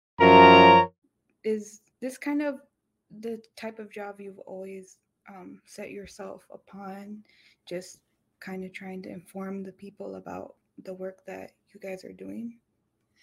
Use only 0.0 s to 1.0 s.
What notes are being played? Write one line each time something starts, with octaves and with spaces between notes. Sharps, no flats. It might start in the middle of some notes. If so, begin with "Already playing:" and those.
F#2 F3 A#4 C#5 A#5